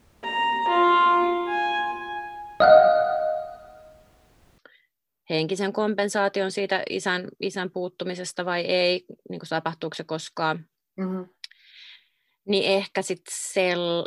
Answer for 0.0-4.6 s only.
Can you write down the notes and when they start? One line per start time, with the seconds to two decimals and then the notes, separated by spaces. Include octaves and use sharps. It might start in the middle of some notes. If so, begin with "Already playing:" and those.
0.24 A#5
0.68 F4
1.47 G#5
2.60 D#5 F5 F#5